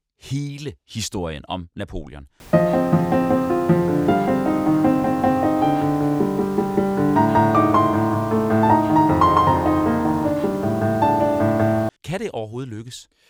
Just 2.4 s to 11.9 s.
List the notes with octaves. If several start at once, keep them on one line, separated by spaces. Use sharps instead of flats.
F3 D#5
C4
F3
C4
C4
F4
F3
D3
G3 F5
C4
D#4
D#3
C4
C4
C4
D#4
D3 G5
D3
D3
G3
G3
G3
G3
D3
A2 A#5
A2 A#5
D#4 D6
A2 C6
A2
A2
A3
A2
A5
D#4 A#5
D#3
A#5
F2
C6
D#4
C6
F2 A#5
D#4
A#3
D#3
D4
G3
A2
A2
D4 A5
D4
A2
A2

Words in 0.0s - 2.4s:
hele historien om Napoleon.